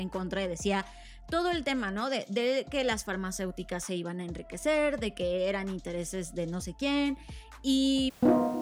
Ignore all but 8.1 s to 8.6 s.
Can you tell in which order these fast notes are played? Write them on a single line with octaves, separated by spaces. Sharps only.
B3 D#4 F4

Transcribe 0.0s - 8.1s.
en contra y decía todo el tema, ¿no? De, de, que las farmacéuticas se iban a enriquecer, de que eran intereses de no sé quién, y